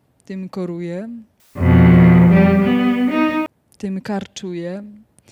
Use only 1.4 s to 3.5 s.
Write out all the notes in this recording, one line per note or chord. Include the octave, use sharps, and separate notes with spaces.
F2 B2
G3 G4
B3
D#4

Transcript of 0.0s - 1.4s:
tym koruje,